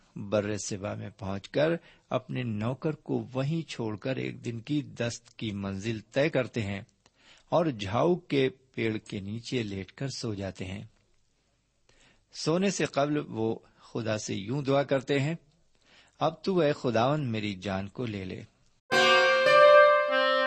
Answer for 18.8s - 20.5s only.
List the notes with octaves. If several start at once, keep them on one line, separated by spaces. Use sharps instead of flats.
A#3 F#4 C5
D5
C4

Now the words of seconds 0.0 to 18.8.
بر سبا میں پہنچ کر اپنے نوکر کو وہیں چھوڑ کر ایک دن کی دست کی منزل طے کرتے ہیں اور جھاؤ کے پیڑ کے نیچے لیٹ کر سو جاتے ہیں۔ سونے سے قبل وہ خدا سے یوں دعا کرتے ہیں، اب تو اے خداون میری جان کو لے لے،